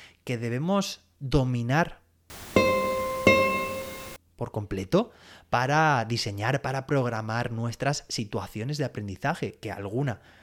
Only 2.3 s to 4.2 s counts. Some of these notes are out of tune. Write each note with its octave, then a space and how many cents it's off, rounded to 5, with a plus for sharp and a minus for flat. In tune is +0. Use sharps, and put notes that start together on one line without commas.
C5 +0
C5 +25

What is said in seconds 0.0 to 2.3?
que debemos dominar